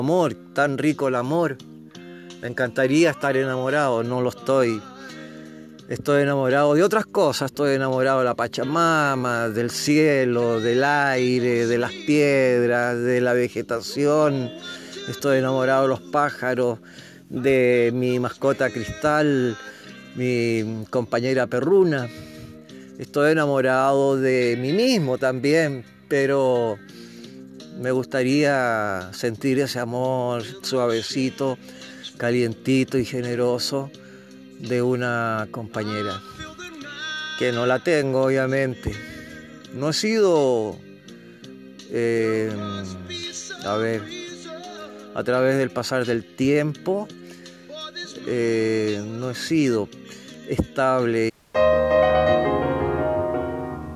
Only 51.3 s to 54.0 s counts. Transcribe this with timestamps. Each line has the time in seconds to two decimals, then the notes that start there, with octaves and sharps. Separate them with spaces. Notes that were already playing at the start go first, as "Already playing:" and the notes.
51.54 D#2 C5 D#5
51.72 D#3
51.90 D#3 C5 D#5
52.02 D#5 F#5
52.09 D#2
52.15 D#5 F#5
52.26 F2 C5 D#5
52.44 C#3 G#4 C5
52.62 C#3 F#4 A#4
52.80 F2 F4 G#4
52.98 F2 D#4 F#4
53.16 F2
53.34 C3 F#4 A#4
53.51 D#3
53.70 D#2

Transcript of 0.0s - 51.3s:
amor, tan rico el amor. Me encantaría estar enamorado, no lo estoy. Estoy enamorado de otras cosas, estoy enamorado de la Pachamama, del cielo, del aire, de las piedras, de la vegetación. Estoy enamorado de los pájaros, de mi mascota cristal, mi compañera perruna. Estoy enamorado de mí mismo también, pero me gustaría sentir ese amor suavecito, calientito y generoso de una compañera, que no la tengo obviamente. No he sido, eh, a ver, a través del pasar del tiempo, eh, no he sido estable